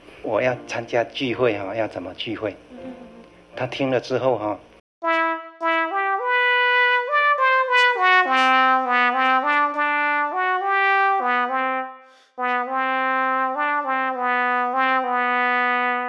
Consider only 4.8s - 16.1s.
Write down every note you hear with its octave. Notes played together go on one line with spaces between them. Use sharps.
E4
E4
G4
B4
D5
C5
B4
F#4
C4
B3
C4
D4
D4
F#4
G4
B3
C4
B3
C4
D4
C4
B3
C4
B3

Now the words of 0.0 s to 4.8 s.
我要参加聚会哈，要怎么聚会？他听了之后哈，